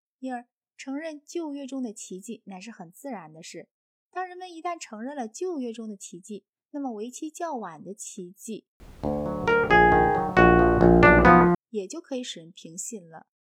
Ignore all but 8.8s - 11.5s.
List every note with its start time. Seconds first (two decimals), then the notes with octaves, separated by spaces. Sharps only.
9.04 D2
9.26 F#3
9.47 D2 A#4
9.70 A#1 G#4
9.92 D#3
10.15 F#3
10.37 A#1 F#4
10.59 F3
10.81 A#1
11.03 B1 D4
11.25 F3 B3